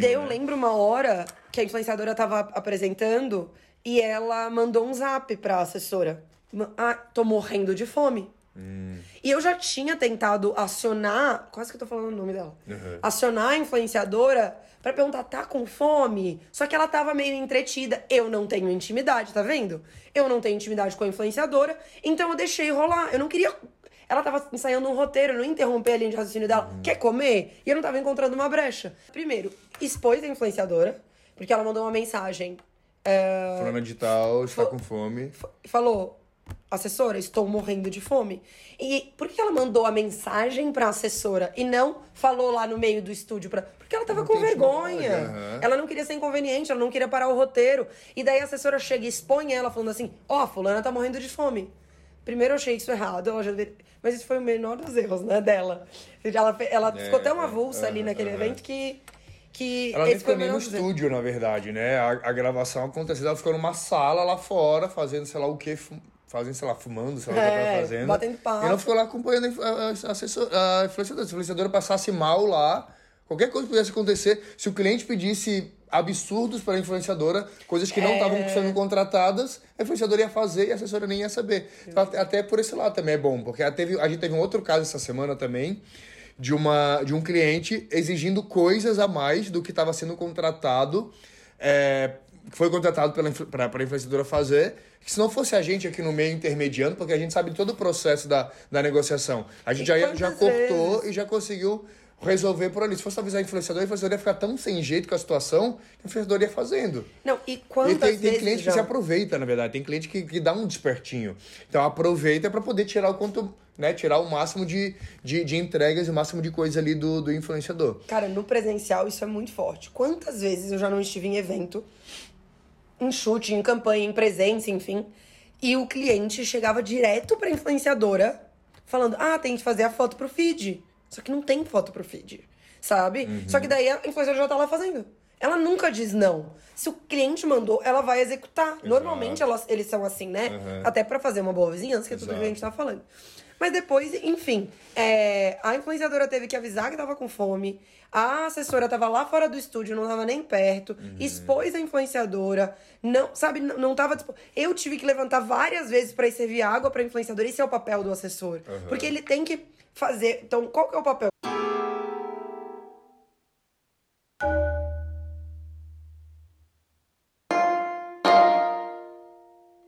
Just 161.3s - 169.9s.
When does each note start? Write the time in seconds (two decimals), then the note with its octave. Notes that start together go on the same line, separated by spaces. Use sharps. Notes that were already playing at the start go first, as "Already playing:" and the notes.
161.43 A3 B3 E4 G4 G#4 A#4
164.40 D#2 D5 G#5 F#6
167.51 F4
168.25 F4 A#4 D#5 F5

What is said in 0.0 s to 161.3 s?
E daí eu né? lembro uma hora que a influenciadora tava apresentando e ela mandou um zap pra assessora. Ah, tô morrendo de fome. Hum. E eu já tinha tentado acionar, quase que eu tô falando o nome dela, uhum. acionar a influenciadora para perguntar, tá com fome? Só que ela tava meio entretida. Eu não tenho intimidade, tá vendo? Eu não tenho intimidade com a influenciadora, então eu deixei rolar. Eu não queria. Ela tava ensaiando um roteiro, eu não interromper a linha de raciocínio dela. Uhum. Quer comer? E eu não tava encontrando uma brecha. Primeiro, expôs a influenciadora, porque ela mandou uma mensagem. Uh, Fulana de tal, está com fome. Falou, assessora, estou morrendo de fome. E por que ela mandou a mensagem pra assessora e não falou lá no meio do estúdio pra. Porque ela tava não com vergonha. Uhum. Ela não queria ser inconveniente, ela não queria parar o roteiro. E daí a assessora chega e expõe ela falando assim: Ó, oh, fulana tá morrendo de fome. Primeiro eu achei isso errado, mas isso foi o menor dos erros, né, dela. Ela, ela é, ficou tão avulsa é, ali naquele é, evento que que ela nem ficou nem no estúdio, na verdade, né? A, a gravação aconteceu, ela ficou numa sala lá fora, fazendo sei lá o que, fazem, sei lá, fumando, sei lá ela É, tá fazendo. batendo papo. E não ficou lá acompanhando a, assessor- a influenciadora. Se a influenciadora passasse mal lá, qualquer coisa pudesse acontecer, se o cliente pedisse absurdos para a influenciadora, coisas que não É. estavam sendo contratadas, a influenciadora ia fazer e a assessora nem ia saber. Então, até- até por esse lado também é bom, porque a teve, a gente teve um outro caso essa semana também, de, uma, de um cliente exigindo coisas a mais do que estava sendo contratado, é, que foi contratado pra- pra influenciadora fazer, que se não fosse a gente aqui no meio intermediando, porque a gente sabe todo o processo da, da negociação, a gente E já, já cortou vezes? e já conseguiu resolver por ali. Se fosse avisar a influenciadora, a influenciadora ia ficar tão sem jeito com a situação, que a influenciadora ia fazendo. Não, e E quantas tem, tem vezes cliente já... que se aproveita, na verdade. Tem cliente que, que dá um despertinho. Então aproveita para poder tirar o quanto, né? Tirar o máximo de, de, de entregas e o máximo de coisa ali do, do influenciador. Cara, no presencial isso é muito forte. Quantas vezes eu já não estive em evento, em chute, em campanha, em presença, enfim, e o cliente chegava direto pra influenciadora falando: "Ah, tem que fazer a foto pro feed". Só que não tem foto pro feed, sabe? Uhum. Só que daí a influenciadora já tá lá fazendo. Ela nunca diz não. Se o cliente mandou, ela vai executar. Normalmente elas, eles são assim, né? Uhum. Até pra fazer uma boa vizinhança, que é tudo que a Exato. gente tá falando. Mas depois, enfim, é, a influenciadora teve que avisar que tava com fome, a assessora tava lá fora do estúdio, não tava nem perto, expôs a influenciadora, não, sabe, não, não tava. Eu tive que levantar várias vezes pra ir servir água pra influenciadora, esse é o papel do assessor. Porque ele tem que fazer. Então, qual que é o papel?